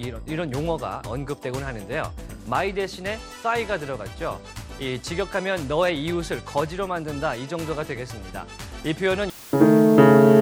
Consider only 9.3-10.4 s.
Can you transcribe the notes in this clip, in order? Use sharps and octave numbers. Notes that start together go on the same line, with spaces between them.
C#3
D#3 A3
C#3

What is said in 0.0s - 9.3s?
이런, 이런 용어가 언급되곤 하는데요. my 대신에 thy가 들어갔죠. 이 직역하면 너의 이웃을 거지로 만든다 이 정도가 되겠습니다. 이 표현은